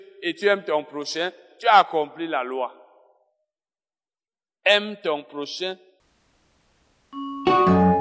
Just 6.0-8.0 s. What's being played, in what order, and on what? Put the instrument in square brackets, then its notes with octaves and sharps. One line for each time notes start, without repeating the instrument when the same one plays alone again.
[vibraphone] C#4
[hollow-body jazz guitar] F#4 [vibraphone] D5 C#6 D#6
[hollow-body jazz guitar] F#2 [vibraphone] A4 D#5 G#5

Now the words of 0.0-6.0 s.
et tu aimes ton prochain, tu as accompli la loi. Aime ton prochain